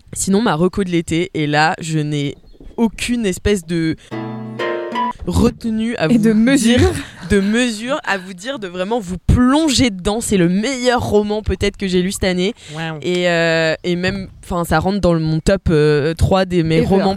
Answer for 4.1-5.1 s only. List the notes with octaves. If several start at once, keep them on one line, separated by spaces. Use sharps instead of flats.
B2 A3 E4
F4 A4 A#4 C5 D5 D#5
A#3 B5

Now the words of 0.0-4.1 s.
Sinon, ma reco de l'été, et là, je n'ai aucune espèce de